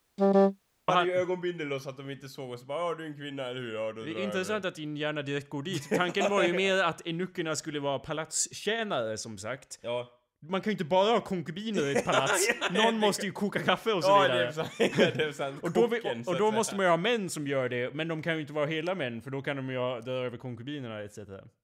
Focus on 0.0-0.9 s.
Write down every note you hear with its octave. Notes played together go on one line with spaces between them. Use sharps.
G3
G3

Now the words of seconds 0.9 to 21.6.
hade ju ögonbindel då så att de inte såg oss bara ja du är en kvinna, eller hur? Ja, då det är intressant att din hjärna direkt går dit. Tanken var ju mer att enuckerna skulle vara palatstjänare som sagt. Ja. Man kan ju inte bara ha konkubiner i ett palats. Någon måste ju koka kaffe och så vidare. är sant. Det är sant. Och då, och, och då måste man ju ha män som gör det, men de kan ju inte vara hela män för då kan de ju dö över konkubinerna etc.